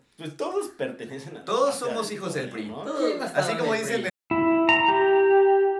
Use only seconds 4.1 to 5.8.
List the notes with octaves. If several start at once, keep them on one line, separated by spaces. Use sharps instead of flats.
E4
A#5
G4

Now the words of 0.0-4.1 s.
pues todos pertenecen a. Todos somos hijos del PRI. ¿no? Todos ¿Quién Así como dicen PRI.